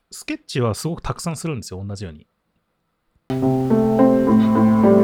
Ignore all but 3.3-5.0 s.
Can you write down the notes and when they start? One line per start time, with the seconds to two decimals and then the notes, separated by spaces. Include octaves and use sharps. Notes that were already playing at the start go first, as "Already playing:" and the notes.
Already playing: C3
3.42 C3
3.70 A3
3.99 C4
4.27 A2
4.55 A2
4.83 G3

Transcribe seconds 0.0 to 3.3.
スケッチはすごくたくさんするんですよ、同じように。